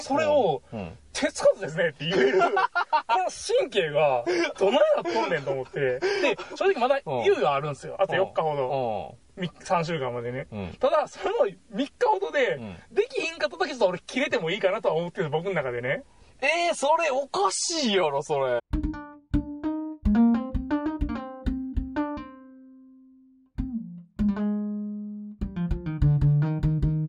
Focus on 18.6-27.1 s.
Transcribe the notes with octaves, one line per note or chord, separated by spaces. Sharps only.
D#4
D#4
D4
D4
D#4
G#3
A#3
C4
C4
D4
D#4
D4
A#3
C4
C4
C4
D4
C4
C4
F3
G#3
G3
G#3
G3
F3
F3
D#3
D3
D3
D#3
D#3
D#3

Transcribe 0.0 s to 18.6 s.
それをうんうん手つかずですねって言える、 この神経が、どないなっとんねんと思って。で、正直まだ猶予あるんですよ。あと4日ほど。み3週間までね。うんただ、その3日ほどで、んできひんかった時ちょっと俺切れてもいいかなとは思ってる僕の中でね。えー、それおかしいやろ、それ。